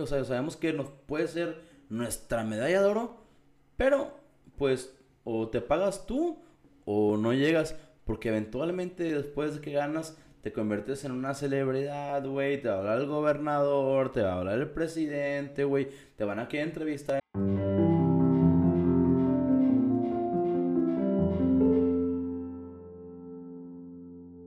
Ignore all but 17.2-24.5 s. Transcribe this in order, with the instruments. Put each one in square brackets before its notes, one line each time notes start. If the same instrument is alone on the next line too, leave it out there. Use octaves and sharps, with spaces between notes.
[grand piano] G2
G3
E3
C3
C3
F2
F3
C3
C3
D4
C4
A#2
F4
F4
F3
C4
E4
G3
F2
C4
A4